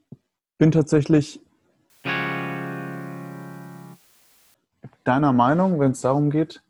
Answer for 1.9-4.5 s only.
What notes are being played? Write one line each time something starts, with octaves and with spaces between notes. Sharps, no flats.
C#3 F3 G3 G#3 F#4 C#5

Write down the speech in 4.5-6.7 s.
deiner Meinung, wenn es darum geht.